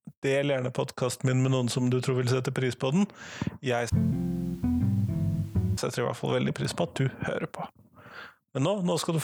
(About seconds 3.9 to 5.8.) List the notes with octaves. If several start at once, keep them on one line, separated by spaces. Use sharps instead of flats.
G2 C#3 F3 A3
C2 F3 C4
E1 B3
G#2 B2 G3 C4
G1 C#2 G#2 E3
F2 G#2 F#3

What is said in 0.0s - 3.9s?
Del gjerne podkasten min med noen som du tror vil sette pris på den. Jeg